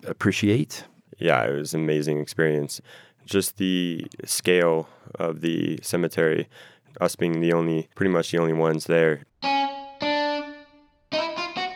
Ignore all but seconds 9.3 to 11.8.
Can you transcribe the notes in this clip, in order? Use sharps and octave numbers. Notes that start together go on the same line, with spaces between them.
C#4
D4
D#4
E4
F4
F#4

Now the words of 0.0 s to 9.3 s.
appreciate. Yeah, it was an amazing experience. Just the scale of the cemetery, us being the only, pretty much the only ones there,